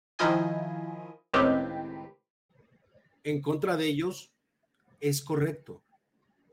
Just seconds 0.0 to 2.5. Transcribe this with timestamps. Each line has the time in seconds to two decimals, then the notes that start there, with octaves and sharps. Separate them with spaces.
0.19 D#3 F3 E4 F4 D#5 G#5
1.34 C#2 A2 D#3 C4 G4 B4